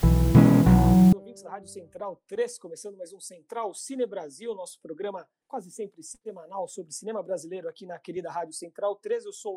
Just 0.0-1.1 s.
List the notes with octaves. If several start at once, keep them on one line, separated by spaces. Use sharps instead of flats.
B1 E3
B2 E3 G#3 C#4
B1 F#3